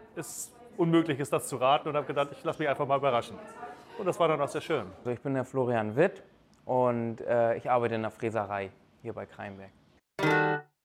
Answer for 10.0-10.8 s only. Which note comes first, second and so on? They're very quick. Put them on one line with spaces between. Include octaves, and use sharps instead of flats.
G3 D#3 A4 F#4